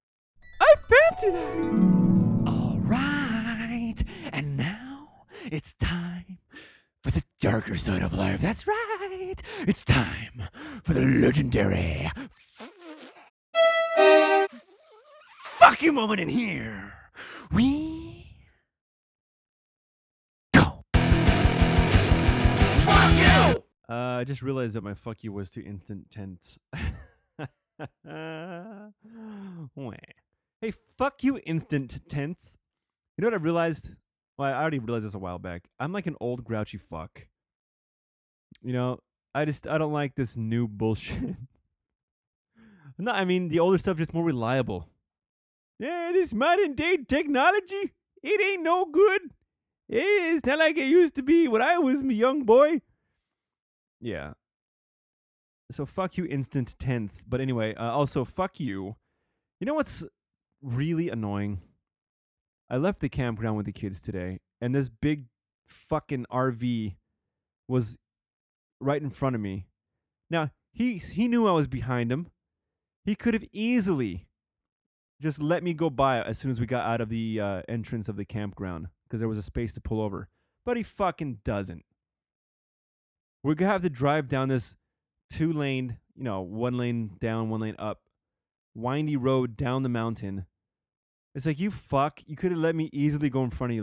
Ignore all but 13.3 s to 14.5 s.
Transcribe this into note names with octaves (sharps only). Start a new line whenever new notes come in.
E5
D#4 G4 D#5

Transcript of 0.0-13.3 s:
I fancy that. All right, and now it's time for the darker side of life. That's right. It's time for the legendary